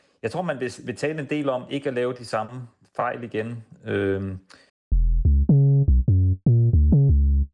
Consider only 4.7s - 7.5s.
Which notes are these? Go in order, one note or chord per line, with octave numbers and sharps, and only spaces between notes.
E1
C#2
C#3
B1
F#2
A#2
D2
C#3
C#2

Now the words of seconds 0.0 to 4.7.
jeg tror man vil, vil tale en del om ikke at lave de samme fejl igen. Øh,